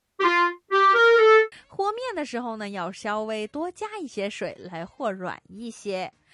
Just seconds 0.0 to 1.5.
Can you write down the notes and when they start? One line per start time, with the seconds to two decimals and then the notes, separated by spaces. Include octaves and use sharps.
0.19 G4
0.23 F4
0.71 G4
0.94 A#4
1.18 A4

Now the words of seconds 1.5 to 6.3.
和面的时候呢，要稍微多加一些水来和软一些。